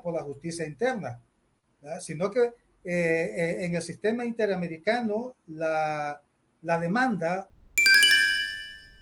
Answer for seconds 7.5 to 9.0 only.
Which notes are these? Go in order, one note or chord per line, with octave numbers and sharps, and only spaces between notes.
D7
G6
G#6
F#7
A6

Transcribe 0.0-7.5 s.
por la justicia interna, sino que eh, eh, en el sistema interamericano la, demanda